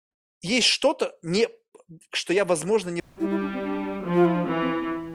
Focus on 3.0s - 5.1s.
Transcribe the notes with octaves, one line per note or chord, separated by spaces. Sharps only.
G3 E4
E4
D4
C4
D4
F3
F4
E4
D4
E3 C4
C4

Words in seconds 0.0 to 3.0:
есть что-то, не, что я, возможно, не